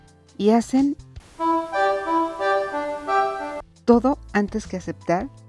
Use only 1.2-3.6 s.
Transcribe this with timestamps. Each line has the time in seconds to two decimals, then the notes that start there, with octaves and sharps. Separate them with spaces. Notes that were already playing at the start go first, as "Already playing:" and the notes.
1.40 E4
1.73 G4 D5 G5
2.06 E4
2.39 G4 D5 G5
2.73 D4
3.07 G4 E5 G5
3.40 D4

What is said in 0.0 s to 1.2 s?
Y hacen